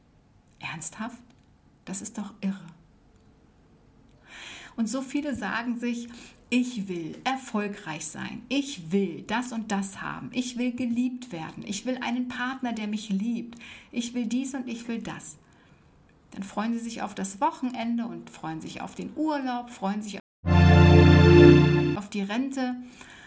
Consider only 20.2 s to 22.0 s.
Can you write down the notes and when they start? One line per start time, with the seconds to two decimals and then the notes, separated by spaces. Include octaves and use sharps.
20.43 F2 D3 F4 A5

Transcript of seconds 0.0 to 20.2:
Ernsthaft? Das ist doch irre. Und so viele sagen sich, ich will erfolgreich sein, ich will das und das haben, ich will geliebt werden, ich will einen Partner, der mich liebt, ich will dies und ich will das. Dann freuen sie sich auf das Wochenende und freuen sich auf den Urlaub, freuen sich